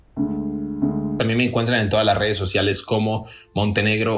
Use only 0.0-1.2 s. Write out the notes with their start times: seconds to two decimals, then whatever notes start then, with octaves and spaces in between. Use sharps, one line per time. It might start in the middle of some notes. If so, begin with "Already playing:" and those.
0.16 D2 D3 G#3
0.82 D2 D3 G#3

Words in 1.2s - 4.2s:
A mí me encuentran en todas las redes sociales como Montenegro